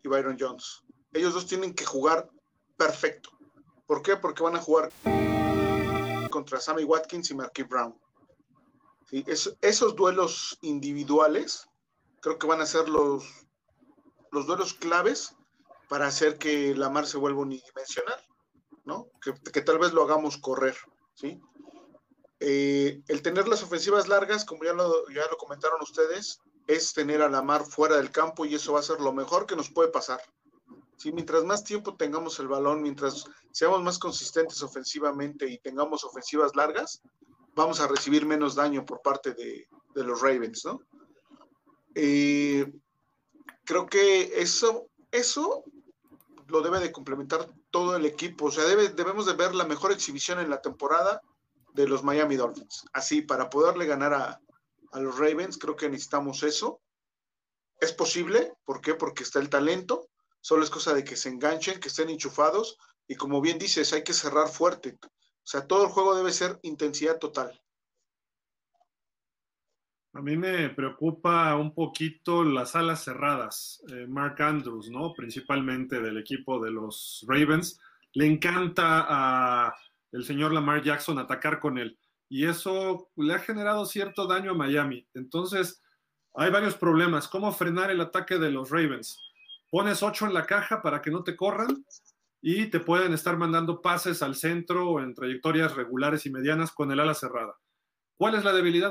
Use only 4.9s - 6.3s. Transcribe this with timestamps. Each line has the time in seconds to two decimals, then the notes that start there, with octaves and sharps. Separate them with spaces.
5.06 C2 F2 A#2 A3 D#4 G4 E5 D6